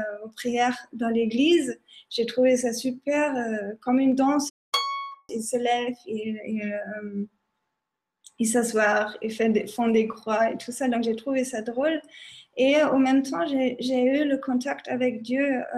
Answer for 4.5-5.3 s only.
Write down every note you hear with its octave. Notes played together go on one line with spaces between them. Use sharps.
C#6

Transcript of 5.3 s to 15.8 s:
Ils se lèvent, et, ils s'assoient, ils font des croix et tout ça. Donc j'ai trouvé ça drôle. Et en même temps, j'ai eu le contact avec Dieu